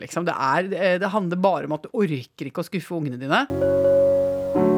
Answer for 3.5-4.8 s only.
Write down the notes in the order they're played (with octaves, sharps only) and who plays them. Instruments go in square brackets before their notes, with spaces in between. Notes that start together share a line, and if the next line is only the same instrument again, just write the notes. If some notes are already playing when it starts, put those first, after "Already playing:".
Already playing: [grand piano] F#2 C#3 F#3 C#4 E4
[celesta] C#5
C#5
[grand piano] D3 F#3 A3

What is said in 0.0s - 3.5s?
liksom. Det, er, det handler bare om at du orker ikke å skuffe ungene dine.